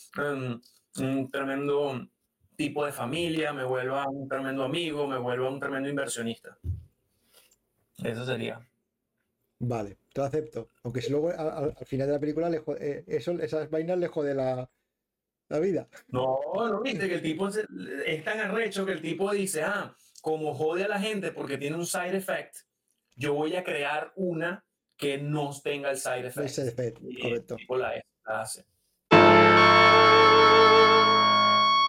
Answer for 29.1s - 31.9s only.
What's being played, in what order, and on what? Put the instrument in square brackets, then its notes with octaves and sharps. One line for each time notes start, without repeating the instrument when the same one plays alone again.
[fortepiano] G#1 F3 [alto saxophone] A4
[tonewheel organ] C#6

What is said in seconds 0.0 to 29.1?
em, un tremendo tipo de familia, me vuelva un tremendo amigo, me vuelva un tremendo inversionista. Eso sería. Vale, te lo acepto. Aunque si luego al, final de la película le eh, eso, esas vainas le jode la, la vida. No, no viste que el tipo es, tan arrecho que el tipo dice, ah, como jode a la gente porque tiene un side effect, yo voy a crear una que no tenga el side effect. El side effect, correcto. tipo la, hace.